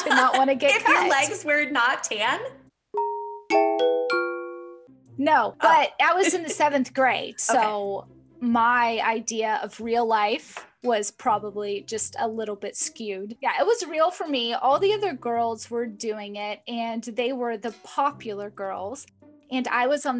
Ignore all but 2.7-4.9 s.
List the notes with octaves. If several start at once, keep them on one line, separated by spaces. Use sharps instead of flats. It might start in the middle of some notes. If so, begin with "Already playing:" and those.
G#4 A#5
E4 G#4 E5 G5 A5 C#7
B4
F4 C#6 F6 D7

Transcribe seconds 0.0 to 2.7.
did not want to get if cut. your legs were not tan,